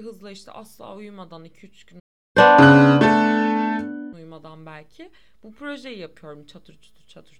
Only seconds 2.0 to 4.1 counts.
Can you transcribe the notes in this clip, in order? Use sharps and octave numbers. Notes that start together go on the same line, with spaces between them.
B3 D4 C5
C#3 F#6
A3 A4